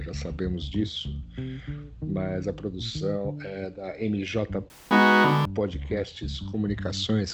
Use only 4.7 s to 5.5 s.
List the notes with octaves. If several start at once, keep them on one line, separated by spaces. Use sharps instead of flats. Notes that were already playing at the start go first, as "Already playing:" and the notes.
G#3 B3 D#4 F#4
D3